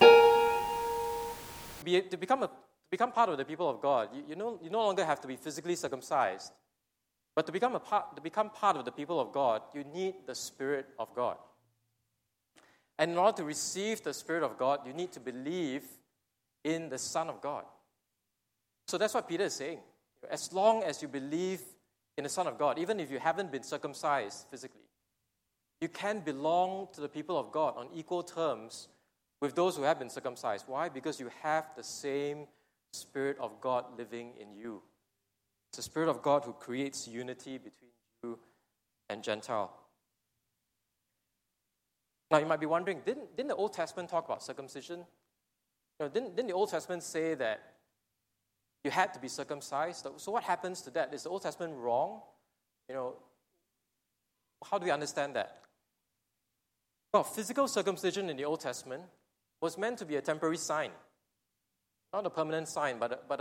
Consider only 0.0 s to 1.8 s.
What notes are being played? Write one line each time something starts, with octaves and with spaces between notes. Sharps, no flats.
A#4 G#5 A#5